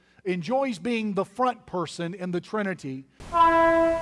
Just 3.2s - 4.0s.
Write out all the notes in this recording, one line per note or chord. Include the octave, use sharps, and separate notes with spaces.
E4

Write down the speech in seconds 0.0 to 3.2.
enjoys being the front person in the Trinity.